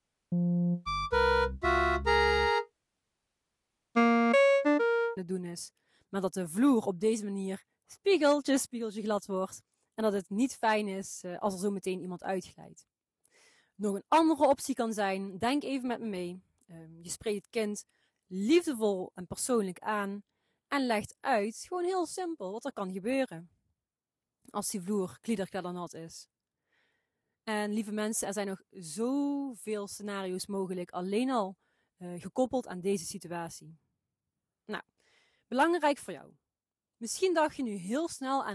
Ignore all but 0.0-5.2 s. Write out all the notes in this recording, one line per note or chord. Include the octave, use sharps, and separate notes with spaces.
F3
G1 D6
C2 A#4 B4
C#2 F4 F#4 E5
G#4 A#4 A#5
A#3
C#5
D4
A#4